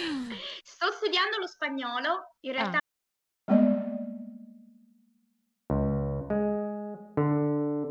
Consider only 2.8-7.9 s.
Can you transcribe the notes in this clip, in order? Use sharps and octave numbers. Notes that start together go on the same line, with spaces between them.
G3 G#3 A#3 B3 D5 D#5
C#2
G#3
D3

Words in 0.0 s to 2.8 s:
Sto studiando lo spagnolo, in realtà ah.